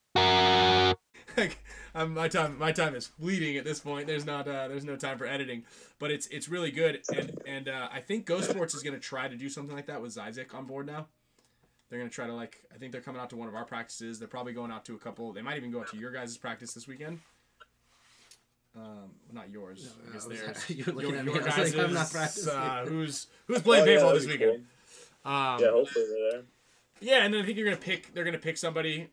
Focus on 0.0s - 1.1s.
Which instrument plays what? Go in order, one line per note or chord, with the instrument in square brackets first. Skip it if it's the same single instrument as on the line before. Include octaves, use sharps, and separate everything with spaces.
[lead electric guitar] F#4 A#4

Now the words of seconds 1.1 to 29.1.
Like um, my time my time is fleeting at this point. There's not uh, there's no time for editing. But it's it's really good. And and uh, i think Go Sports is going to try to do something like that with Zyzik on board now. They're going to try to like i think they're coming out to one of our practices. They're probably going out to a couple they might even go out to your guys' practice this weekend um well, not yours i guess I theirs you were your, your I was like, I'm not practicing. uh, who's who's playing Oh, yeah, paintball this weekend cool. um, yeah hopefully they're there yeah, and then I think you're gonna pick. They're gonna pick somebody.